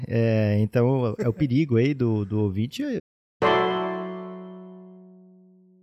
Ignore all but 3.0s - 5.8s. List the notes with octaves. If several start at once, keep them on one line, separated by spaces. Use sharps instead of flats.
F#3 E4 A4 D5 C6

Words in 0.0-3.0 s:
É, então é o perigo aí do, do ouvinte